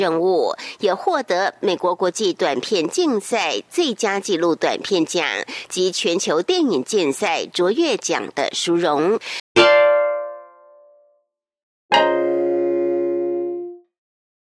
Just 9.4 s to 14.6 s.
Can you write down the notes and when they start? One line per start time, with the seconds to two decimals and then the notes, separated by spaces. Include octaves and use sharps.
9.56 C5 D5 F5 A5
11.92 C#3 F4 C5 D#5 G#5 A#5